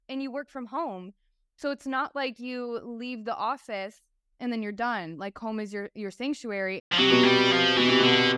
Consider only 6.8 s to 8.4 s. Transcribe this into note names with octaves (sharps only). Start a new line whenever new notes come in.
F3
C3 F#3
B2
C3 G3
F3
B2 E3
C3
B2 D3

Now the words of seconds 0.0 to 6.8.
And you work from home. So it's not like you leave the office and then you're done. Like home is your your sanctuary.